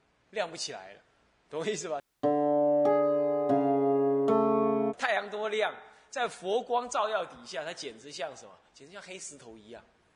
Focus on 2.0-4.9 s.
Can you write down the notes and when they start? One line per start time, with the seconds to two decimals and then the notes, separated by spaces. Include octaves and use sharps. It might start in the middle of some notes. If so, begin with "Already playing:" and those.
2.23 D3
2.85 G#4
3.49 C#3 F5
4.28 A3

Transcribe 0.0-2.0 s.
亮不起来了，懂我意思吧？